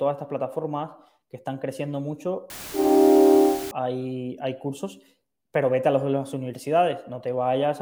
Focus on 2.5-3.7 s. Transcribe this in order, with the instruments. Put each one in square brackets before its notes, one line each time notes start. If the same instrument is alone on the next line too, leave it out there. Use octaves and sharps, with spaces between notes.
[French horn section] C#4 D#4 F4 G4